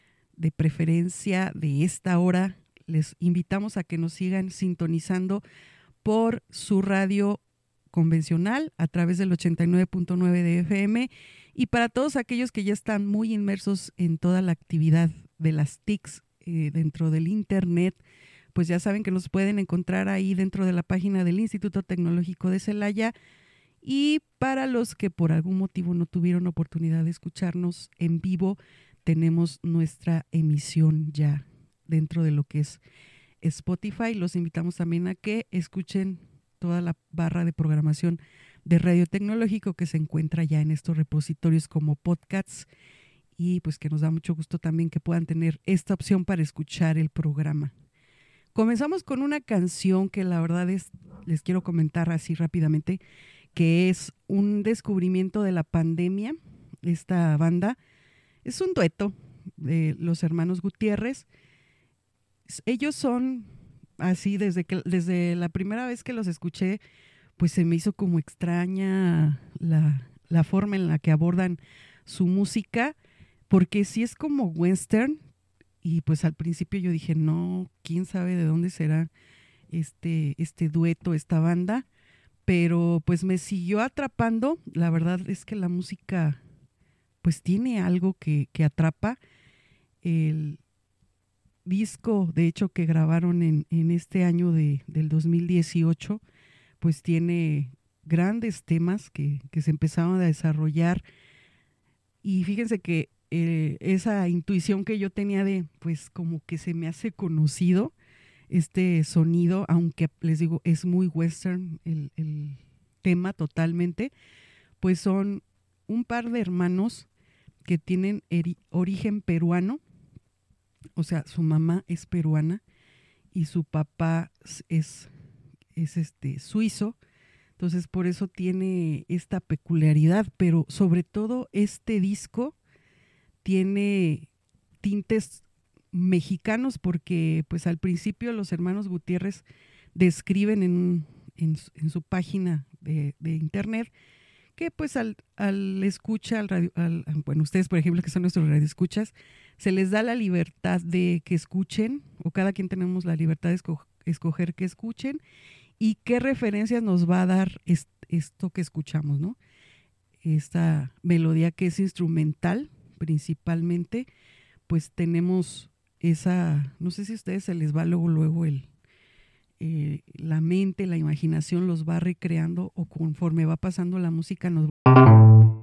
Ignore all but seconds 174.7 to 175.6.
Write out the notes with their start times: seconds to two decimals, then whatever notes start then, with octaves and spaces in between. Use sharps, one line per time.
174.86 C3
174.96 C3
175.06 A2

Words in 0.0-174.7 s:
de preferencia de esta hora. Les invitamos a que nos sigan sintonizando por su radio convencional a través del 89.9 de FM y para todos aquellos que ya están muy inmersos en toda la actividad de las TICs eh, dentro del Internet, pues ya saben que nos pueden encontrar ahí dentro de la página del Instituto Tecnológico de Celaya. Y para los que por algún motivo no tuvieron oportunidad de escucharnos en vivo, tenemos nuestra emisión ya dentro de lo que es Spotify. Los invitamos también a que escuchen toda la barra de programación de Radio Tecnológico que se encuentra ya en estos repositorios como podcasts y pues que nos da mucho gusto también que puedan tener esta opción para escuchar el programa. Comenzamos con una canción que la verdad es, les quiero comentar así rápidamente, que es un descubrimiento de la pandemia. Esta banda es un dueto de los hermanos Gutiérrez. Ellos son así desde que desde la primera vez que los escuché, pues se me hizo como extraña la, la forma en la que abordan su música, porque si es como western, y pues al principio yo dije, no, quién sabe de dónde será este, este dueto, esta banda, pero pues me siguió atrapando, la verdad es que la música pues tiene algo que, que atrapa, el, disco, de hecho, que grabaron en, en este año de, del 2018, pues tiene grandes temas que, que, se empezaron a desarrollar. Y fíjense que eh, esa intuición que yo tenía de, pues como que se me hace conocido este sonido, aunque les digo, es muy western el, el tema totalmente, pues son un par de hermanos que tienen origen peruano, o sea, su mamá es peruana y su papá es, es este suizo. Entonces, por eso tiene esta peculiaridad, pero sobre todo este disco tiene tintes mexicanos porque pues al principio los hermanos Gutiérrez describen en, en, su página de, de internet que pues al, al escucha, al radio, al, bueno, ustedes por ejemplo que son nuestros radioescuchas, se les da la libertad de que escuchen, o cada quien tenemos la libertad de escoger que escuchen, y qué referencias nos va a dar esto que escuchamos, ¿no? Esta melodía que es instrumental principalmente, pues tenemos esa, no sé si a ustedes se les va luego, luego el, eh, la mente, la imaginación los va recreando o conforme va pasando la música nos